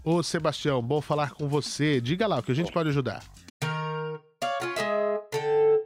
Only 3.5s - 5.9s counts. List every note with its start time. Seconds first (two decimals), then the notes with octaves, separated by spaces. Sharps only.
3.62 D#3 A#4
4.42 C#5 D5 F5
4.60 C#4 F4 F#5
4.76 G#3 G4 G#4 E5
5.32 D3 A4 G5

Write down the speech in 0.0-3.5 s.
Ô, Sebastião, bom falar com você. Diga lá, o que a gente pode ajudar?